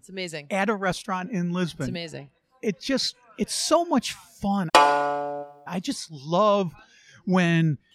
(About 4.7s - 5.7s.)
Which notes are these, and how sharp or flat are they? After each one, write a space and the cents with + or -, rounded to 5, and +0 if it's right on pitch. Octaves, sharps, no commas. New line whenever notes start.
D3 -30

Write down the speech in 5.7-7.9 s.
I just love when